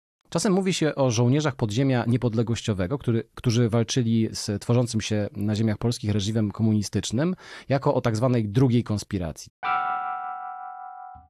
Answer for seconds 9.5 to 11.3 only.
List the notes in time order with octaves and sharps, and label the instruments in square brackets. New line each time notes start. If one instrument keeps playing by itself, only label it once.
[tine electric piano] F#5 G5 B5 D6 E6 F6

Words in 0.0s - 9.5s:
Czasem mówi się o żołnierzach podziemia niepodległościowego, który, którzy walczyli z tworzącym się na ziemiach polskich reżimem komunistycznym, jako o tak zwanej drugiej konspiracji.